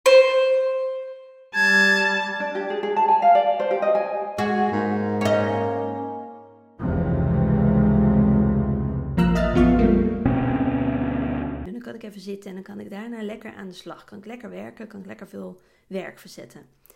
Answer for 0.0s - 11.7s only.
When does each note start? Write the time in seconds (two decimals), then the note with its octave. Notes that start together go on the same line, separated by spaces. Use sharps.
0.06 C5
1.55 G3 A5 G#6
2.40 D4
2.55 G4
2.70 G#4
2.83 G#4
2.96 A5
3.08 G#5
3.22 F5
3.35 D5
3.60 C5
3.71 G4
3.82 D#5
3.95 G#5
4.38 G#3 F#4 G#4
4.72 G#2 A#3
5.21 C#4 D#5
6.79 F1 C#2 C3 E3
9.17 A1 F3 A#3 A#5 E6 F#6
9.35 D#5 E5 F6 A6
9.54 A1 F2 B3 F4 F5 C#6
9.79 G3 A3 A#3
10.25 D2 B2 C4 C#4